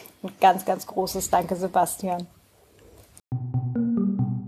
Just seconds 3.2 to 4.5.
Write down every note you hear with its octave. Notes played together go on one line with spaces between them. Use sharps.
B2
B2
A#3
G3
B2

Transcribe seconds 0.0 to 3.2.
Ein ganz, ganz großes Danke, Sebastian.